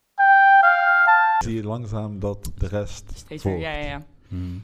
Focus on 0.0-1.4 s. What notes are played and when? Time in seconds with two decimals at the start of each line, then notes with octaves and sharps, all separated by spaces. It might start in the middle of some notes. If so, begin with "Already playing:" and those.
0.19 G5
0.63 F5
1.07 A5